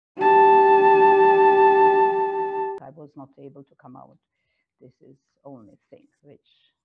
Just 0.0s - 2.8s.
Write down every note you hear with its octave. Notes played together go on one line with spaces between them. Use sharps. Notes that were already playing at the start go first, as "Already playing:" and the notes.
G4 A5